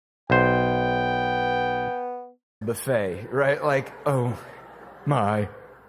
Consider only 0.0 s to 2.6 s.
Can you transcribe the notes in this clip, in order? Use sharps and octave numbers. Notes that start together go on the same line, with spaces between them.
B1 B3 C5 G5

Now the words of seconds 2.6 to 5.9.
buffet, right? Like, oh my